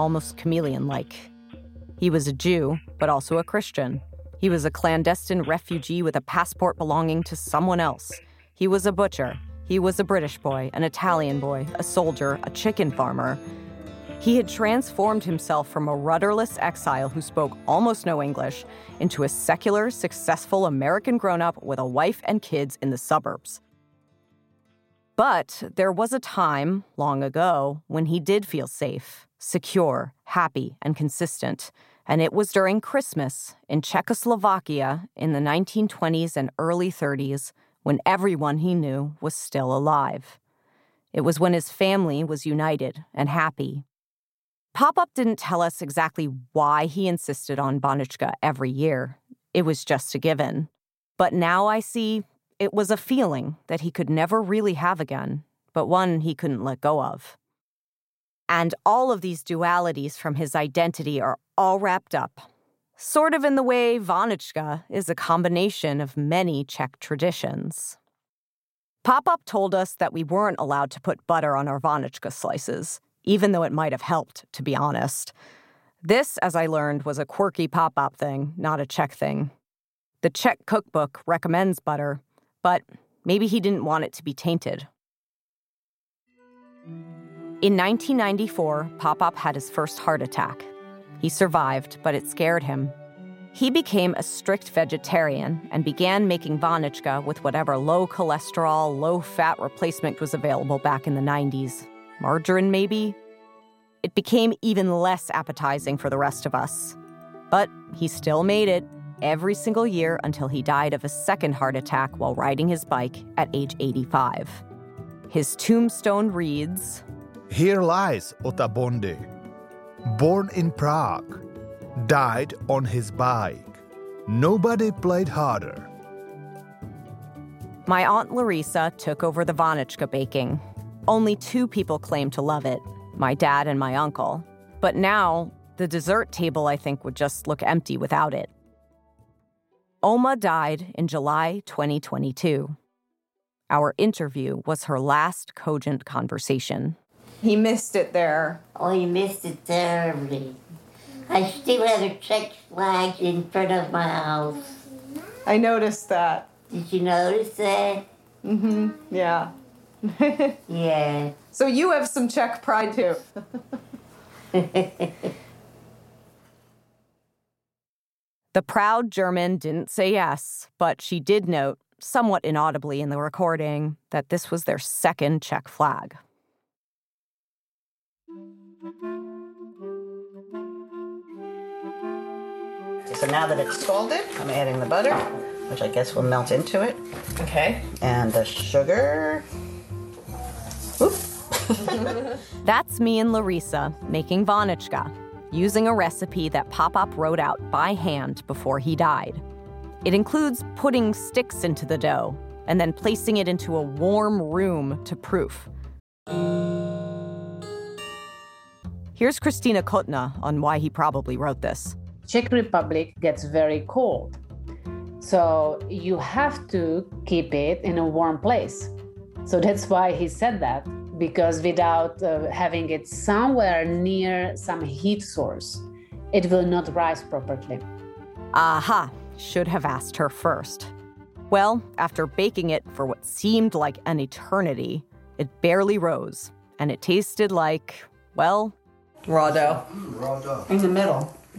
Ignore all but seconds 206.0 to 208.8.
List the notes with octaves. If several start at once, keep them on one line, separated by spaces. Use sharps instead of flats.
G#2 D#3 F3
G#4
D5 A#5